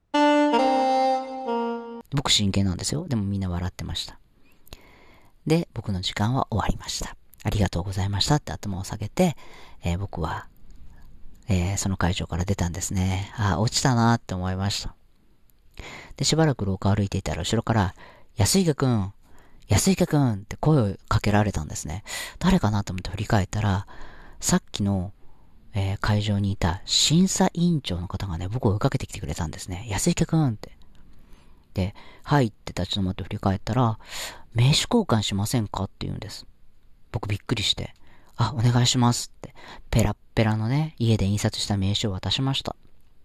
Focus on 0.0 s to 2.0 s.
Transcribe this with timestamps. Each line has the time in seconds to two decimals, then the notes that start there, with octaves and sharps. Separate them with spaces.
0.14 D4
0.53 A#3
0.59 C4
1.47 A#3